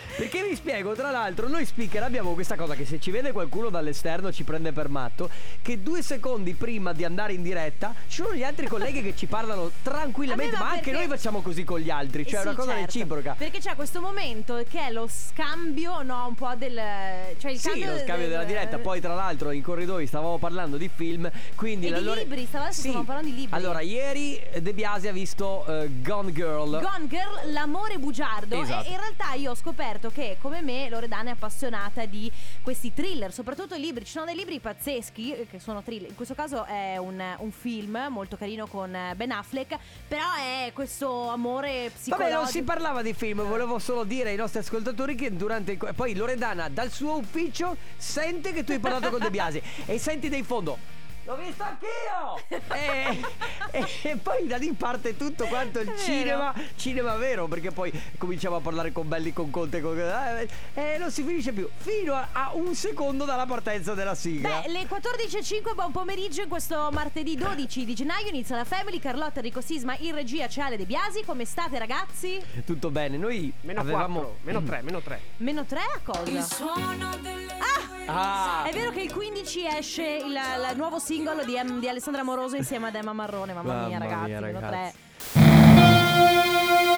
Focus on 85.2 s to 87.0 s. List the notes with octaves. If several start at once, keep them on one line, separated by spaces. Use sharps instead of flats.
D#2 A2
F4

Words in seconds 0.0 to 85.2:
Perché vi spiego, tra l'altro, noi speaker abbiamo questa cosa che se ci vede qualcuno dall'esterno ci prende per matto. Che due secondi prima di andare in diretta ci sono gli altri colleghi che ci parlano tranquillamente. Ma ma anche perché- noi facciamo così con gli altri. Cioè, è Sì, una cosa certo. reciproca. Perché c'è questo momento che è lo scambio, no, un po' del. Cioè il Sì, cambio lo scambio del- della diretta. Poi, tra l'altro, in corridoi stavamo parlando di film. Quindi E la di Lore- libri, stavolta stavamo parlando di libri. Allora, ieri eh, De Biasi ha visto eh, Gone Girl. Gone Girl, l'amore bugiardo. Esatto. E in realtà io ho scoperto che, come me, Loredana è appassionata di questi thriller, soprattutto i libri. Ci sono dei libri pazzeschi eh, che sono thriller. In questo caso è un, un film molto carino con eh, Ben Affleck. Però è questo amore psicologico. Vabbè, non si parlava di film, volevo solo dire ai nostri ascoltatori che durante il... Poi Loredana dal suo ufficio sente che tu hai parlato con De Biasi e senti dei fondo. L'ho visto anch'io! e, e- e poi da lì parte tutto quanto il cinema, cinema vero, perché poi cominciamo a parlare con Belli, con Conte, con... eh, e non si finisce più, fino a, a un secondo dalla partenza della sigla. Beh, le 14.05, buon pomeriggio in questo martedì 12 di gennaio inizia la Family, Carlotta Enrico Sisma in regia c'è Ale De Biasi, come state ragazzi? Tutto bene, noi Meno avevamo... 4, meno 3, meno 3. Meno 3 a cosa? Il suono delle Ah! È vero che il 15 esce il, il nuovo singolo di, di Alessandra Moroso insieme ad Emma Marrone, mamma, mia ragazzi, meno ragazzi.